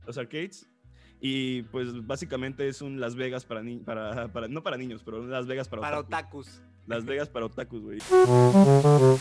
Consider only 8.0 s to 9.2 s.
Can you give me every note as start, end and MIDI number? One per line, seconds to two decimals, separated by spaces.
8.11 8.23 66
8.27 8.48 47
8.53 8.65 55
8.65 8.78 49
8.84 8.93 50
8.98 9.11 48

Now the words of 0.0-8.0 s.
Los arcades. Y pues básicamente es un Las Vegas para, niños, para, para, no para niños, pero Las Vegas para, para otakus. Las Vegas para otakus, güey.